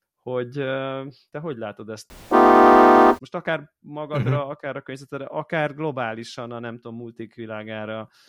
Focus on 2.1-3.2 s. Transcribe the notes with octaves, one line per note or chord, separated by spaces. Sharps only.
A3 B3 D#4 F4 G4